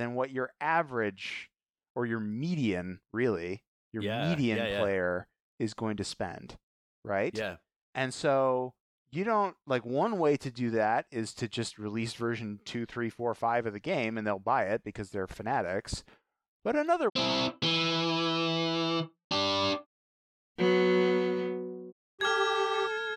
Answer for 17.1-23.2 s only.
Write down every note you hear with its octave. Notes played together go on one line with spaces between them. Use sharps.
C4 E4
E3
D4 G4
F#3 B3
G4 A4 F6 G#6